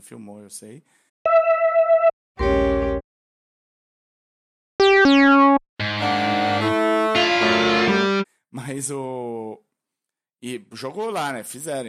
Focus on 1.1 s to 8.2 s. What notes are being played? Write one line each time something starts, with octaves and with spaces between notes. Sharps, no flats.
E5
A#1 D#2 G#3 C#4 G4 A#4 C#5 C6
G4
C#4
G#2
D#3 A#3 D4 F#5
A3 E4
D4 E4 F4 F5
F#2 A3
G3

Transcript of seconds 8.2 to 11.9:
Mas o. E jogou lá, né? Fizeram.